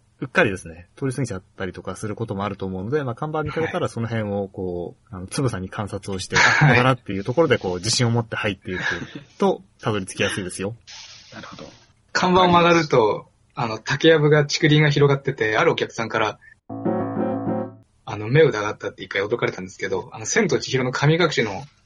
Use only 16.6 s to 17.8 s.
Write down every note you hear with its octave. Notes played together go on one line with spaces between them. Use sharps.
A1
A2 F#3 C4
A1
A2 F#3 C4
A1
A2 F#3 C4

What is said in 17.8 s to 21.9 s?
あの、目を疑ったって一回驚かれたんですけど、あの、千と千尋の神隠しの、